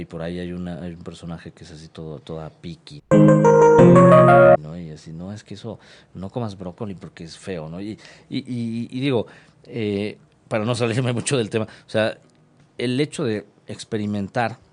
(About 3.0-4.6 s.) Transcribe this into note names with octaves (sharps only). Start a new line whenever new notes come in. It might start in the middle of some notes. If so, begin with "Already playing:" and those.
D#3 G#3 C5
C5
A#4
A#4
C3 F3 A#3 C5
C#5
D#5
F5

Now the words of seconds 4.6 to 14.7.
¿no? Y así, no, es que eso, no comas brócoli porque es feo, ¿no? Y, y, y, digo, eh, para no salirme mucho del tema, o sea, el hecho de experimentar,